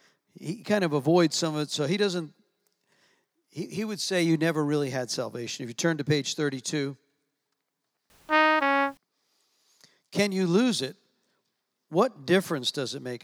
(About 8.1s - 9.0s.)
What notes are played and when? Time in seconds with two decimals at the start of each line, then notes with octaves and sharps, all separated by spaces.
8.31 D#4
8.61 C#4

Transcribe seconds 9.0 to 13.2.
can you lose it? What difference does it make?